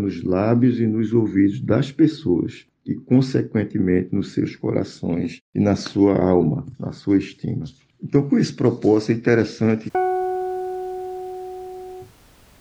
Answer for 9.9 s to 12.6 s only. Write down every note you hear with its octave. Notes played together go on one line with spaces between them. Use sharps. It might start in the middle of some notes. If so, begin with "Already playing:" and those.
F#4 F#5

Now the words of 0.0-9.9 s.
nos lábios e nos ouvidos das pessoas e, consequentemente, nos seus corações e na sua alma, na sua estima. Então, com esse propósito, é interessante